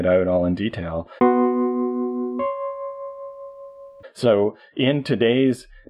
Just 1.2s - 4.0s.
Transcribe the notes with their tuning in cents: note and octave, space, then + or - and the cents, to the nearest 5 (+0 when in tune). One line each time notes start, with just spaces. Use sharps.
B3 +0 F#4 +0 C6 +0
C#5 +0 C6 +0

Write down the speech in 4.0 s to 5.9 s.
So in today's